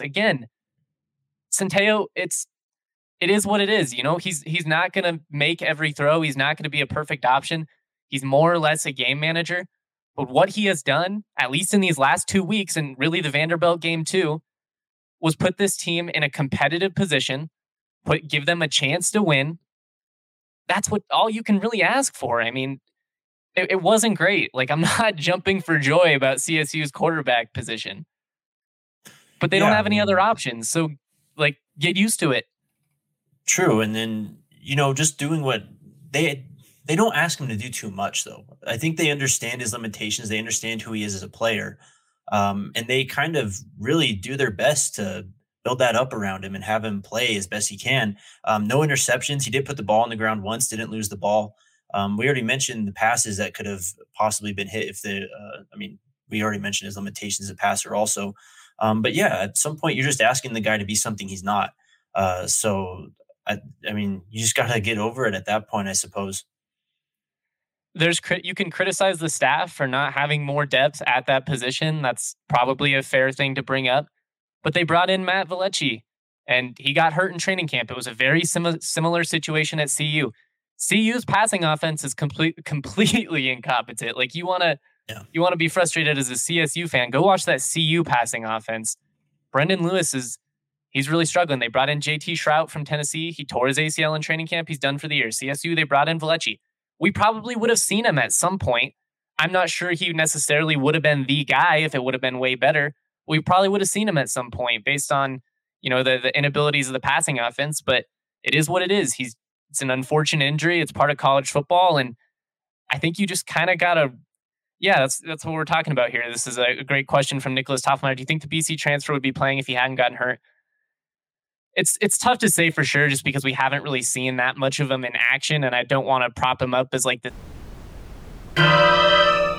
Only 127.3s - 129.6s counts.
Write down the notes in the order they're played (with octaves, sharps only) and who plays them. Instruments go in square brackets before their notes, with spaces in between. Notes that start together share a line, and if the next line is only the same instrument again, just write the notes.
[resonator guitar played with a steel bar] D#3 F3 F4 [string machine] D5 D#6 E6 [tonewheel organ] B5 G6